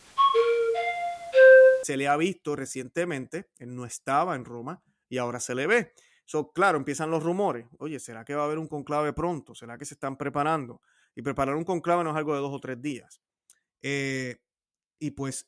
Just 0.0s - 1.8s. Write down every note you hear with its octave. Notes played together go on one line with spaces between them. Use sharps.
C#6
A#4
F5
C5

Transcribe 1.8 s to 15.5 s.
se le ha visto recientemente, él no estaba en Roma y ahora se le ve. So, claro, empiezan los rumores. Oye, ¿será que va a haber un conclave pronto? ¿Será que se están preparando? Y preparar un conclave no es algo de dos o tres días. Eh, y pues